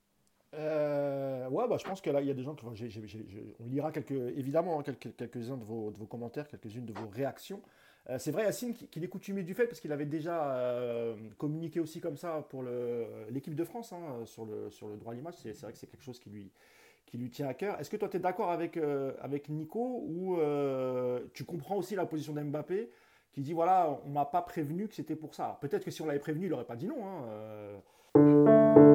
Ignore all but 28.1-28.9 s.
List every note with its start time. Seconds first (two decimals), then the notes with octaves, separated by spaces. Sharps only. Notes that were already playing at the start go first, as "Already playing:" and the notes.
28.15 D3
28.46 A3
28.76 D3